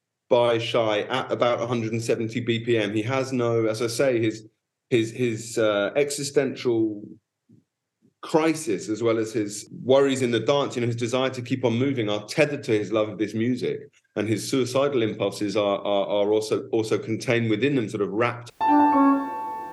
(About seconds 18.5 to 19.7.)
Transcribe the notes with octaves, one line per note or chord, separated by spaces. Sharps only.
A5
D4 G5
A5
C#4 C#6